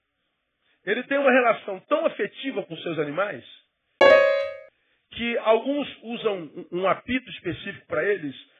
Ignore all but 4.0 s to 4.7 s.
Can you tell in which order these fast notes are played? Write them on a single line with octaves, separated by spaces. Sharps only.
C#5 C5 D#5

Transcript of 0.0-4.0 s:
Ele tem uma relação tão afetiva com seus animais